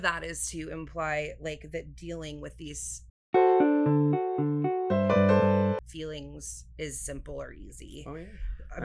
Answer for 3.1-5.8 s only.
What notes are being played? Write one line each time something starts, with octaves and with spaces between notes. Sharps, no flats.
F#4 A4 C5
D4
D3
F#4
D3
F#4
G2 C5 E5
B4 D5
G2
A4 C5
G2